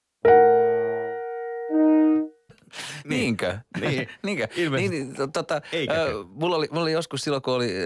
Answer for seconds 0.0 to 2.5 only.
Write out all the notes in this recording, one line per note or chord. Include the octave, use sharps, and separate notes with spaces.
A2 A#4 F#5
D#4